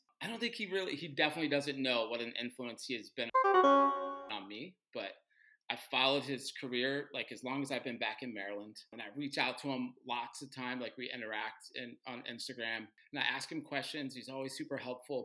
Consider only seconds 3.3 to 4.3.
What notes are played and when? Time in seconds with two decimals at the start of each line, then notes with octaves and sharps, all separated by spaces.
3.35 C5
3.44 G4
3.54 F#4
3.63 C#4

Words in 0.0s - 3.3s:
i don't think he really he definitely doesn't know what an influence he has been